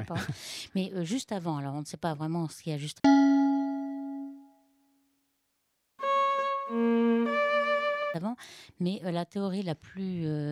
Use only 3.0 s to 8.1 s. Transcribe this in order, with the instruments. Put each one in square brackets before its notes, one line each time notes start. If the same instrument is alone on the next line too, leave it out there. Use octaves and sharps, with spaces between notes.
[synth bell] C#4 E5 G#5
[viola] C#5
A#3
D5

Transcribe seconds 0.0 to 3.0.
paraît- Mais euh, juste avant, alors on ne sait pas vraiment ce qu'il y a juste